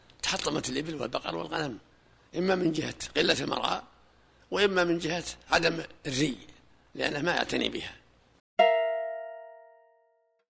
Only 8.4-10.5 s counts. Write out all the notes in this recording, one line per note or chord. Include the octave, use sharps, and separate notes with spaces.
A#4 E5 F5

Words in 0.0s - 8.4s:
تحطمت الإبل والبقر والغنم. إما من جهة قلة المرعى وإما من جهة عدم الري لأنه ما يعتني بها.